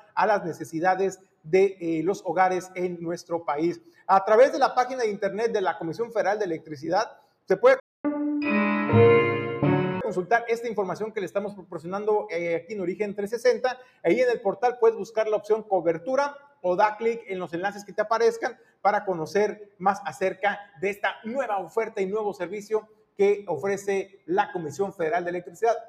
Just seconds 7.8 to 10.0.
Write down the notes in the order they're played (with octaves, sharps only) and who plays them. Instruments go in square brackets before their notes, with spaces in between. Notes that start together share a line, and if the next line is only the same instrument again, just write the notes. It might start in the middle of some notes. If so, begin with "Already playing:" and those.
[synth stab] D4
[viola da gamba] G#3 D4 E4 [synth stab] D#7
[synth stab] A2 A#4 [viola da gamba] C#3 F4
[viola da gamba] A2 F#3 [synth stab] D3